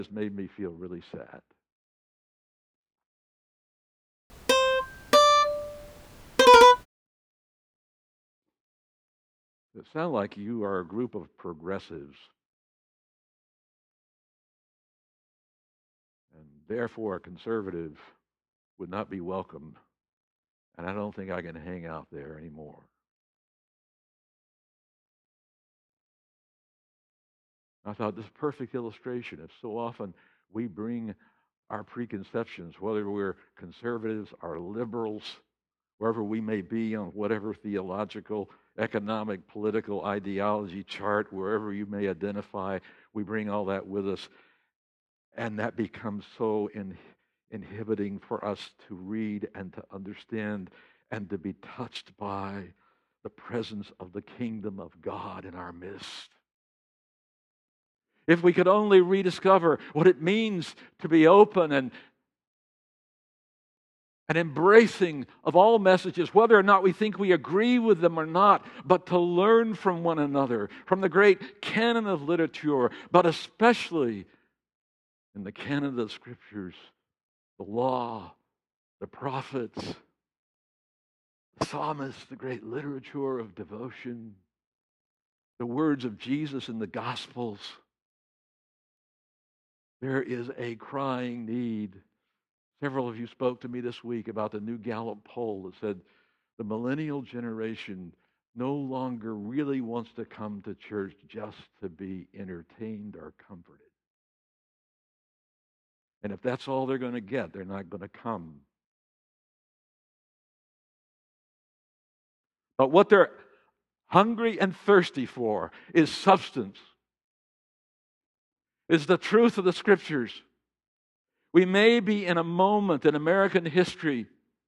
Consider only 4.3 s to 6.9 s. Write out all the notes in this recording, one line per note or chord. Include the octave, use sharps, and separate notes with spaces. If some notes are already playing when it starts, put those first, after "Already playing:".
C5
D5
C5
B4
A#4
B4